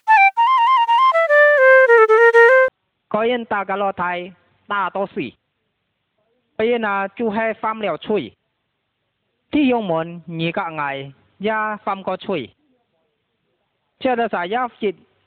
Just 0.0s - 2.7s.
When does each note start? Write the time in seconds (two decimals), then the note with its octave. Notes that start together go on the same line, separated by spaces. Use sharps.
0.08 A5
0.17 G5
0.37 A#5
0.47 C6
0.58 A#5
0.67 C6
0.77 A#5
0.88 A#5
0.98 C6
1.13 E5
1.28 D5
1.58 C5
1.88 A#4
1.98 A4
2.08 A4
2.18 A#4
2.33 A#4
2.49 C5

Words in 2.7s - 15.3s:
高因打家罗台打多水，所以呢就嗨翻不了吹，弟兄们，你个爱也翻个吹。这个啥要食